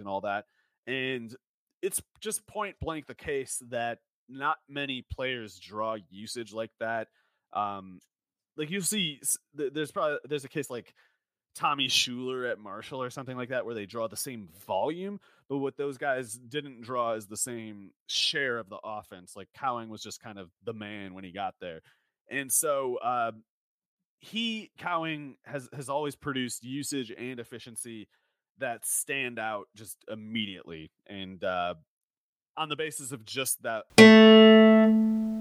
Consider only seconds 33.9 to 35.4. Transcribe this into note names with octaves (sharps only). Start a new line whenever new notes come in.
A3